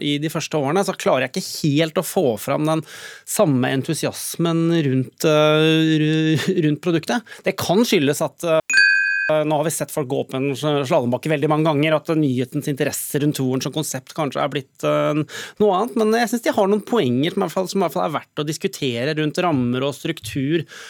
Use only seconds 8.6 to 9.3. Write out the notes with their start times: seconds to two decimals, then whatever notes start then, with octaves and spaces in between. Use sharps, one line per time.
8.70 D#7
8.73 G6
8.77 G#6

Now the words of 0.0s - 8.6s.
i de første årene, så klarer jeg ikke helt å få fram den samme entusiasmen rundt, rundt produktet. Det kan skyldes at